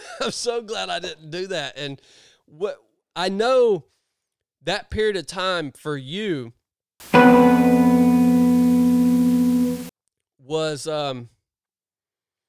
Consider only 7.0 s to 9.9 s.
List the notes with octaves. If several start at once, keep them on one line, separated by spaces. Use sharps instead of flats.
F2 B3 B4